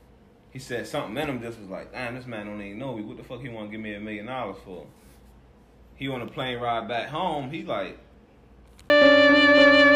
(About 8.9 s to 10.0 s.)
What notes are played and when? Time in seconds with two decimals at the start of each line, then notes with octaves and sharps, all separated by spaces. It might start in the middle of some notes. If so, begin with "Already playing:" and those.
Already playing: D4 D5
9.01 C#4
9.29 D4
9.57 C#4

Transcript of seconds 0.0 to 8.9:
he said something in him just was like, damn, this man don't even know me. What the fuck he want to give me a million dollars for? He on a plane ride back home. He like